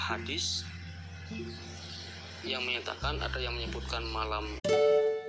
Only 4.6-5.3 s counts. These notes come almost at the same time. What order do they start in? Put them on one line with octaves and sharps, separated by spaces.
D5 A4 F#5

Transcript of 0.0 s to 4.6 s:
hadis yang menyatakan ada yang menyebutkan malam